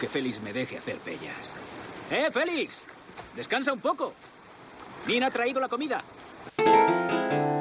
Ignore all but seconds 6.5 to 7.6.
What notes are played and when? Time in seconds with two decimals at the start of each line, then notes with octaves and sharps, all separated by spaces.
6.59 A4
6.66 G#3 C4 E4
6.73 A#4
6.88 F3
7.09 G#3 C4 E4
7.30 D3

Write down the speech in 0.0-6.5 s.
que Félix me deje hacer pellas. ¡Eh, Félix! Descansa un poco. Nina ha traído la comida.